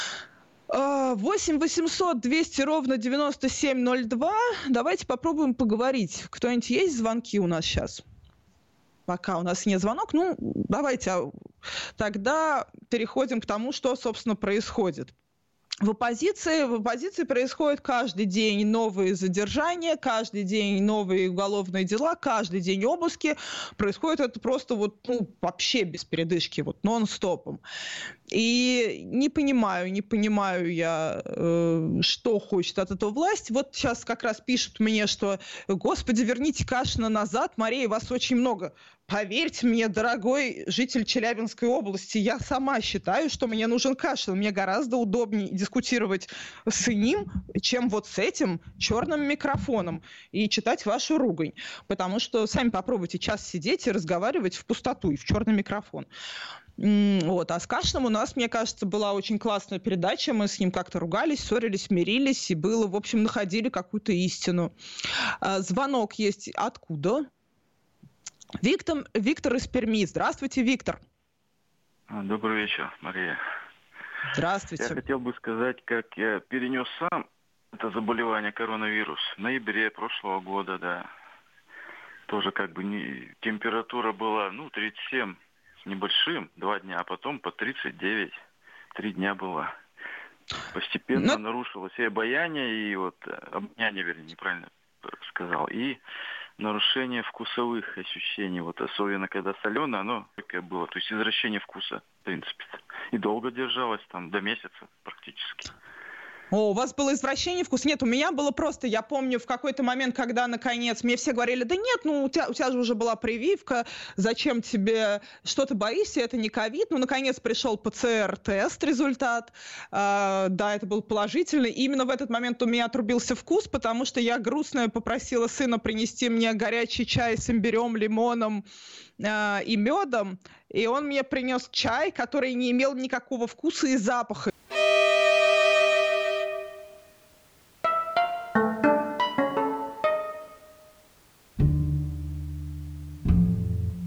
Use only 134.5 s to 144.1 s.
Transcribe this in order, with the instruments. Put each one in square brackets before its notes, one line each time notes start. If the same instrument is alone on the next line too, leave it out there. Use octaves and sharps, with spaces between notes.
[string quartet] G4 D#5 E5
[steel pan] E5
F5
A3
D4
B5
C#4
A4
D#5
[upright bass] D#2 D3
A1 F2